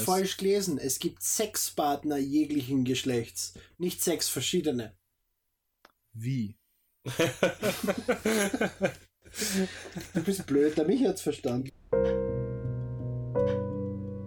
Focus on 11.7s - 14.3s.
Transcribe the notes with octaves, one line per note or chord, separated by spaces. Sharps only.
C2 A#4 C5
B2
B2
B2
G2 B4 C#5
G2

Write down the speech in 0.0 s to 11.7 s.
falsch gelesen. Es gibt sechs Partner jeglichen Geschlechts, nicht sechs verschiedene. Wie? Du bist blöd, der mich hat's verstanden.